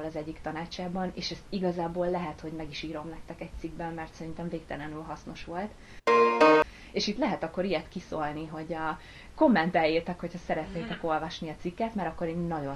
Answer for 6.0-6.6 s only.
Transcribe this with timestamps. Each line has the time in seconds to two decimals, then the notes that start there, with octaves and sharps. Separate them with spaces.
6.07 A#3 F4
6.41 D#3 D#4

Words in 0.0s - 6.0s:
az egyik tanácsában, és ezt igazából lehet, hogy meg is írom nektek egy cikkben, mert szerintem végtelenül hasznos volt.